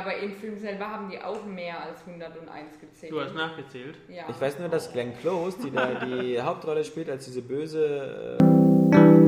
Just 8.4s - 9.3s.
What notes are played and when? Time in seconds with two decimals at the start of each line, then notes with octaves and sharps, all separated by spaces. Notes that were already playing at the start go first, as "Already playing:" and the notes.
Already playing: E3 G3 C4
8.92 E3 G3 D4